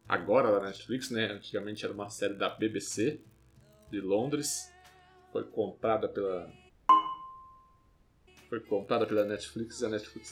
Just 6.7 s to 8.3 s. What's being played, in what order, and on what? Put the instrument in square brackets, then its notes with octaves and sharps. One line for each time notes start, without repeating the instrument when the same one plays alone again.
[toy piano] C6